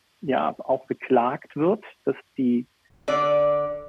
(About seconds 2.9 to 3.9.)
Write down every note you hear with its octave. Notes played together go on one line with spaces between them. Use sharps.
D3 D5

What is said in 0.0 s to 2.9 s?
ja auch beklagt wird, dass die